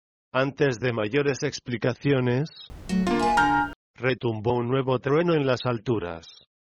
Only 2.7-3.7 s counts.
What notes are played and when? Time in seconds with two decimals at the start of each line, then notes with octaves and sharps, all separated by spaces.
2.89 F#3 A3
3.07 D3 A#3 B3 F4
3.19 E4 B4 G#5
3.37 D3 A#5 F6 G6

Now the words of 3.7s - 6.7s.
retumbó un nuevo trueno en las alturas.